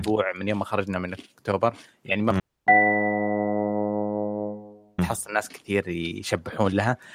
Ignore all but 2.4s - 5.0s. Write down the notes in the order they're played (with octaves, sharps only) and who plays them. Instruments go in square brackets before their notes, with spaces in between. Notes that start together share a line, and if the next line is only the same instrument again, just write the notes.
[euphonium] G#2 [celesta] F#5 B6